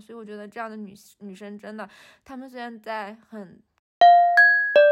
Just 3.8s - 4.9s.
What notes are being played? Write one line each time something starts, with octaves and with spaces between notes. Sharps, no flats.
F5
G#6
D5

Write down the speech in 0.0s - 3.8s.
所以我觉得这样的女女生真的，她们虽然在很